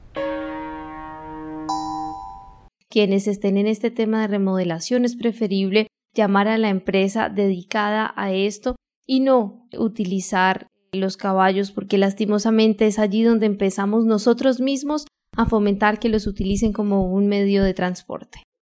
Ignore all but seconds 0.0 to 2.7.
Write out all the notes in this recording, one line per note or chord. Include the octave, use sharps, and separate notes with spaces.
D#3 C#5
G5 A5 B5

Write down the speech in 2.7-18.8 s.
quienes estén en este tema de remodelación es preferible llamar a la empresa dedicada a esto y no utilizar los caballos porque lastimosamente es allí donde empezamos nosotros mismos a fomentar que los utilicen como un medio de transporte.